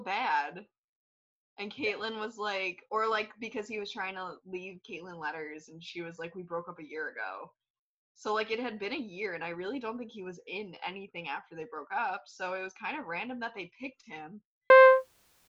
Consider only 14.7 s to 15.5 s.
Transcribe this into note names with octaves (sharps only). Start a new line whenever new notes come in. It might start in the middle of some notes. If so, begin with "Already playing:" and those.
Already playing: C5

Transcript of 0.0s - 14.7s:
bad. And Caitlin was like, or like because he was trying to leave Caitlin letters, and she was like, We broke up a year ago. So like it had been a year, and I really don't think he was in anything after they broke up. So it was kind of random that they picked him.